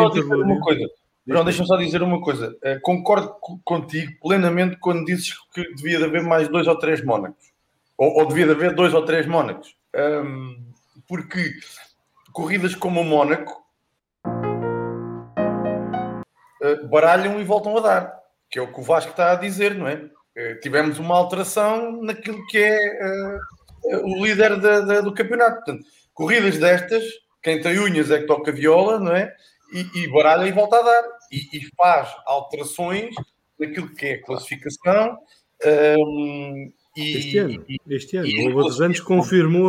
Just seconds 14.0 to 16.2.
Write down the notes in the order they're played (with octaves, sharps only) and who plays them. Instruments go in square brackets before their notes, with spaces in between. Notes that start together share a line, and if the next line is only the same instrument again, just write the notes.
[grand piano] A#1 A#2 F3
G#4
A#4
A#1 A#2 G#3 C4 D#5
D#5
F#5